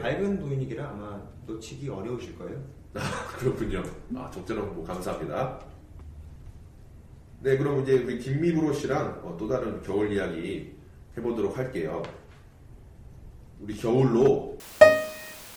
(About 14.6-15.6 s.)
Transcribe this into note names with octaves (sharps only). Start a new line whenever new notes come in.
D#5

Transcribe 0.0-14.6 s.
밝은 분위기라 아마 놓치기 어려우실 거예요. 아, 그렇군요. 아, 적절한 홍보 감사합니다. 네, 그럼 이제 우리 김미브로 씨랑 어, 또 다른 겨울 이야기 해보도록 할게요. 우리 겨울로